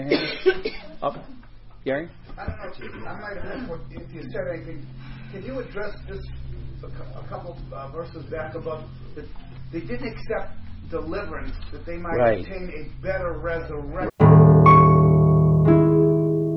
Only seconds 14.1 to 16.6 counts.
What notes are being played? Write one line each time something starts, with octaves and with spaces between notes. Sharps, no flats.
D#1 A2
C#6 C#7
G#3 E4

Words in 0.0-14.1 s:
hand up. Gary? I don't know. I might have missed what if you said anything. Can you address just a, a couple uh, verses back about that they didn't accept deliverance that they might right. obtain a better resurrection.